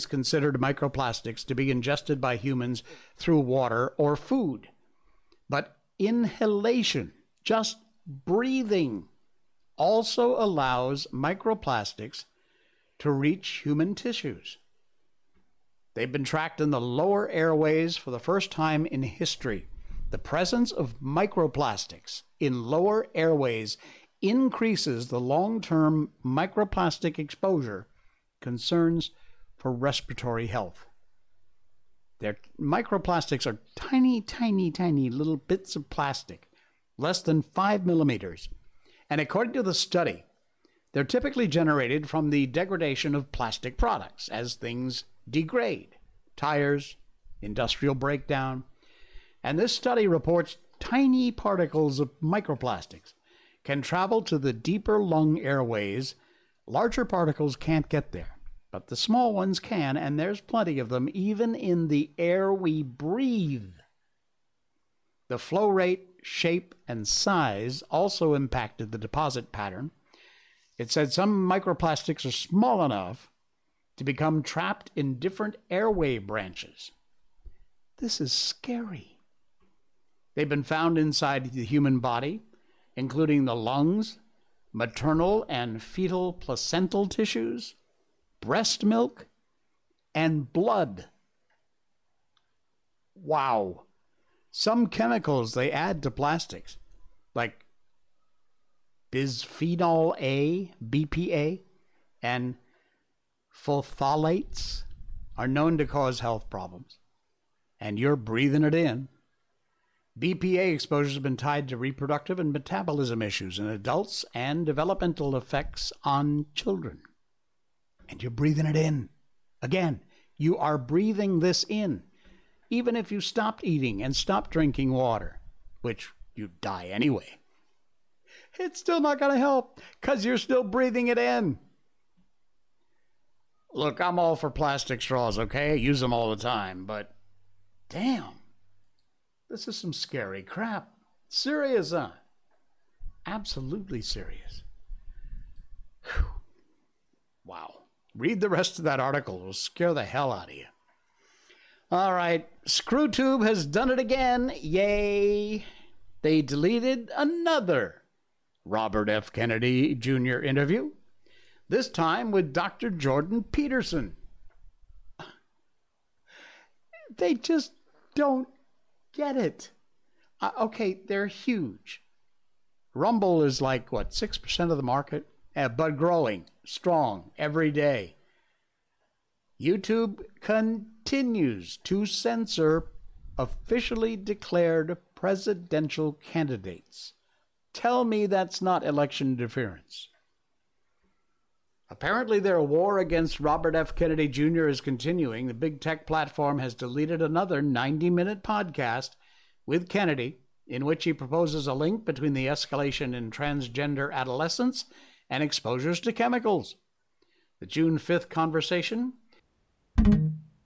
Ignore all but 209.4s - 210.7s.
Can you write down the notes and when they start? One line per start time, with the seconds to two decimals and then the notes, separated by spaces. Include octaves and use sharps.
209.98 A#3
210.05 G#3
210.12 D#3